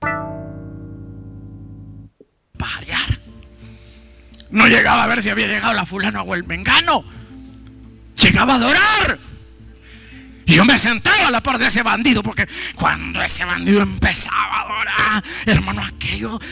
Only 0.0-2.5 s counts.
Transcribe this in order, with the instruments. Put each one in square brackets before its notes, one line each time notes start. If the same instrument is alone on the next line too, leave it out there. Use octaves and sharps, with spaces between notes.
[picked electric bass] G#1 F#2 D#3 [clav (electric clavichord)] D4 E5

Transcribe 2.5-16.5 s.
pajarear. No llegaba a ver si había llegado la fulana o el mengano. Llegaba a adorar. Y yo me sentaba a la par de ese bandido, porque cuando ese bandido empezaba a adorar, hermano, aquello,